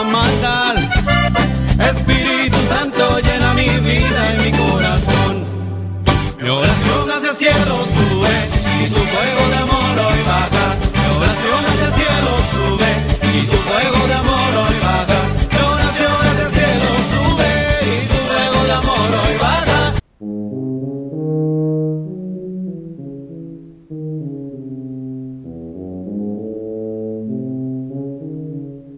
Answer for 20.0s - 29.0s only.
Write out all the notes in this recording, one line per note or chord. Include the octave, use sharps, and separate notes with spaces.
G#2
C3
C#3
D#3
F#3
F#3
E3
C#3
E3
D#3
C#3
C3
E2
F#2
G#2
A2
C3
C#3
D#3
C#3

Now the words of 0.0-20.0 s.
maldad. Espíritu Santo llena mi vida y mi corazón. Mi oración hacia el cielo sube y tu fuego de amor hoy